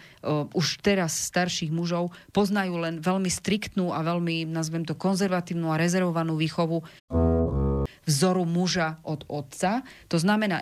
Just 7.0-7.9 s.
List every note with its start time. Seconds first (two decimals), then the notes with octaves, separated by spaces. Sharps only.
7.13 E2
7.50 C#2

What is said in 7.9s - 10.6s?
vzoru muža od otca. To znamená,